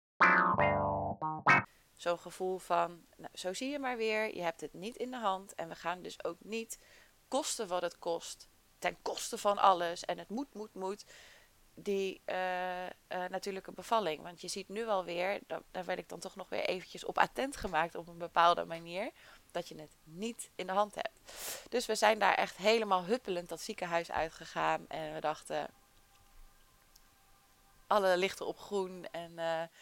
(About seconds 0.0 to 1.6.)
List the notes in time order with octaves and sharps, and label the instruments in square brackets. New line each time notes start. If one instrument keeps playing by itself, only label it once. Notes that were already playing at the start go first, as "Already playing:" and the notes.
[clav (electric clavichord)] F3 F#3 G#3 C4 D4 E4
D2 G2 D#5 F5
D#3
A#2 C#3 F#3 C4 D#4 F#4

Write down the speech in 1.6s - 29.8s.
zo'n gevoel van, nou, zo zie je maar weer, je hebt het niet in de hand. En we gaan dus ook niet kosten wat het kost, ten koste van alles. En het moet, moet, moet die uh, uh, natuurlijke bevalling. Want je ziet nu alweer, daar, daar werd ik dan toch nog weer eventjes op attent gemaakt op een bepaalde manier, dat je het niet in de hand hebt. Dus we zijn daar echt helemaal huppelend dat ziekenhuis uitgegaan en we dachten, alle lichten op groen en uh,